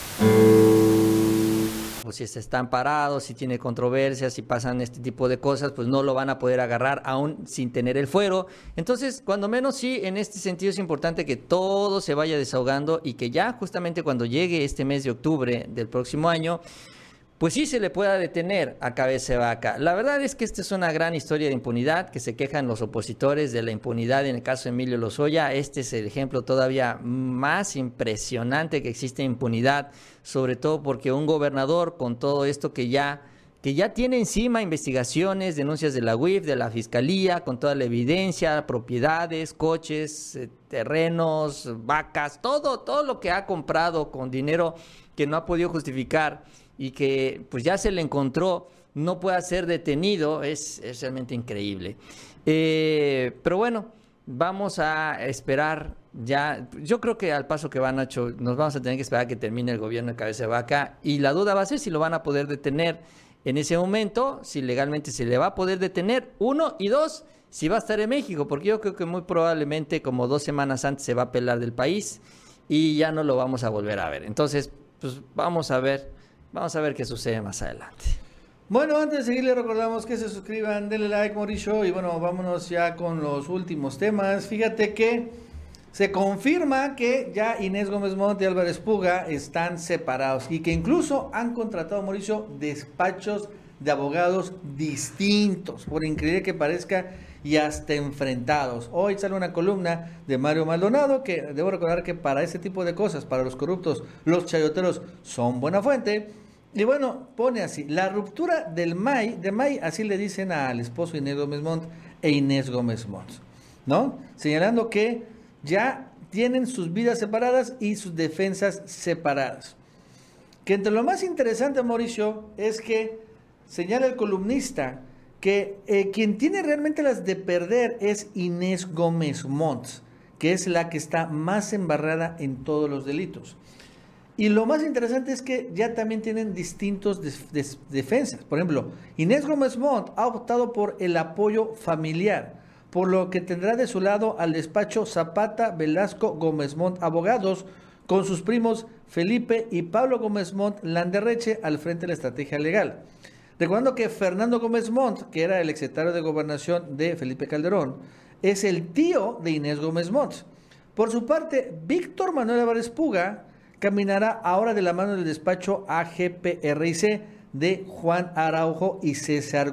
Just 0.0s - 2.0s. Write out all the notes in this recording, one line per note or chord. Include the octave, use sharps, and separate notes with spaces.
D2 A2 G3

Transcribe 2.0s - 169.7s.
pues si están parados, si tiene controversias, si pasan este tipo de cosas, pues no lo van a poder agarrar aún sin tener el fuero. Entonces, cuando menos sí, en este sentido es importante que todo se vaya desahogando y que ya justamente cuando llegue este mes de octubre del próximo año, pues sí se le pueda detener a cabeza vaca. La verdad es que esta es una gran historia de impunidad, que se quejan los opositores de la impunidad en el caso de Emilio Lozoya. Este es el ejemplo todavía más impresionante que existe impunidad, sobre todo porque un gobernador con todo esto que ya que ya tiene encima investigaciones, denuncias de la UIF, de la Fiscalía, con toda la evidencia, propiedades, coches, eh, terrenos, vacas, todo, todo lo que ha comprado con dinero que no ha podido justificar y que pues ya se le encontró, no pueda ser detenido, es, realmente increíble. Eh, pero bueno, vamos a esperar ya, yo creo que al paso que van Nacho, nos vamos a tener que esperar que termine el gobierno de cabeza de vaca y la duda va a ser si lo van a poder detener en ese momento, si legalmente se le va a poder detener, uno, y dos, si va a estar en México, porque yo creo que muy probablemente como dos semanas antes se va a pelar del país y ya no lo vamos a volver a ver. Entonces, pues vamos a ver Vamos a ver qué sucede más adelante. Bueno, antes de seguir les recordamos que se suscriban, denle like, Mauricio, y bueno, vámonos ya con los últimos temas. Fíjate que se confirma que ya Inés Gómez Montt y Álvarez Puga están separados y que incluso han contratado, Mauricio, despachos de abogados distintos, por increíble que parezca, y hasta enfrentados. Hoy sale una columna de Mario Maldonado que debo recordar que para ese tipo de cosas, para los corruptos, los chayoteros son buena fuente. Y bueno, pone así, la ruptura del MAI, de MAI, así le dicen al esposo Inés Gómez Montt e Inés Gómez Montt, ¿no? Señalando que ya tienen sus vidas separadas y sus defensas separadas. Que entre lo más interesante, Mauricio, es que señala el columnista que eh, quien tiene realmente las de perder es Inés Gómez Montt, que es la que está más embarrada en todos los delitos. Y lo más interesante es que ya también tienen distintos defensas. Por ejemplo, Inés Gómez Montt ha optado por el apoyo familiar, por lo que tendrá de su lado al despacho Zapata Velasco Gómez Montt Abogados, con sus primos Felipe y Pablo Gómez Montt Landerreche al frente de la estrategia legal. Recordando que Fernando Gómez Montt, que era el exsecretario de Gobernación de Felipe Calderón, es el tío de Inés Gómez Montt. Por su parte, Víctor Manuel Álvarez Puga caminará ahora de la mano del despacho AGPRIC de Juan Araujo y César